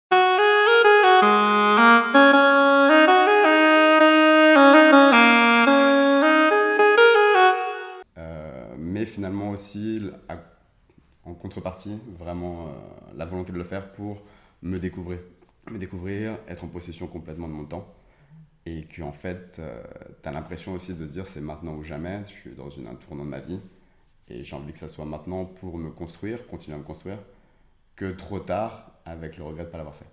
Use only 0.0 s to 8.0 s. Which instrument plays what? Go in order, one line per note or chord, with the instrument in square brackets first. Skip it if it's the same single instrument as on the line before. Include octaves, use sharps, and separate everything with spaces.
[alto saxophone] F#4
G#4
A#4
G#4
F#4
G#3
A#3
C#4
C#4
D#4
F#4
G#4
D#4
D#4
C#4
D#4
C#4
A#3
C#4
D#4
G#4
G#4
A#4
G#4
F#4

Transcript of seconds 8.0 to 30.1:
Euh, mais finalement aussi, en contrepartie, vraiment euh, la volonté de le faire pour me découvrir. Me découvrir, être en possession complètement de mon temps. Et qu'en en fait, euh, tu as l'impression aussi de dire c'est maintenant ou jamais, je suis dans une, un tournant de ma vie. Et j'ai envie que ça soit maintenant pour me construire, continuer à me construire, que trop tard avec le regret de ne pas l'avoir fait.